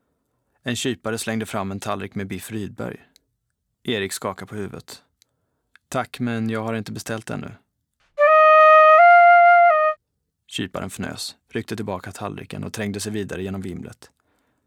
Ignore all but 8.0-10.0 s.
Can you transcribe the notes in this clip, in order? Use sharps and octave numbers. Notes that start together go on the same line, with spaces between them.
D5
D#5
F5
D#5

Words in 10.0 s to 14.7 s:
Kyparen fnös, ryckte tillbaka tallriken och trängde sig vidare genom vimlet.